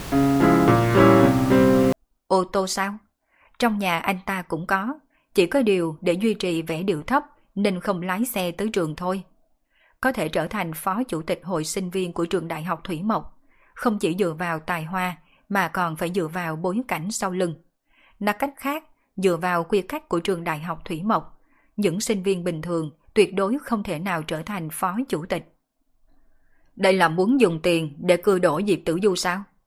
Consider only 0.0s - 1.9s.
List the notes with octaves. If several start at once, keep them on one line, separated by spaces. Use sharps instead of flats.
C#3
F3 G#3 E4
A#2
G3 C#4 E4
C3
G3 C4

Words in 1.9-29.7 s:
Ô tô sao? Trong nhà anh ta cũng có, chỉ có điều để duy trì vẻ điệu thấp nên không lái xe tới trường thôi. Có thể trở thành phó chủ tịch hội sinh viên của trường đại học Thủy Mộc, không chỉ dựa vào tài hoa mà còn phải dựa vào bối cảnh sau lưng. Nói cách khác, dựa vào quy cách của trường đại học Thủy Mộc, những sinh viên bình thường tuyệt đối không thể nào trở thành phó chủ tịch. Đây là muốn dùng tiền để cưa đổ Diệp Tử Du sao?